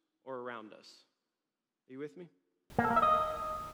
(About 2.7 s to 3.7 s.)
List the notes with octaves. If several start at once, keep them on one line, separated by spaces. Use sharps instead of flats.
A#3
A4
A#3
E5
D#5